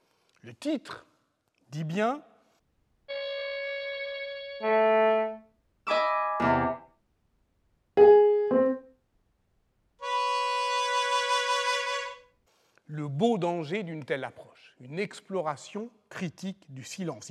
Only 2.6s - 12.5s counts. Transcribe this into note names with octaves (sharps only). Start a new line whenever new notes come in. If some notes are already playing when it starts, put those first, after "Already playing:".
C#5
A3
D#5 G#5 B5 D6 E6
E2 C3
G#4
C4
B4 C#5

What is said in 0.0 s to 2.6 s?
Le titre dit bien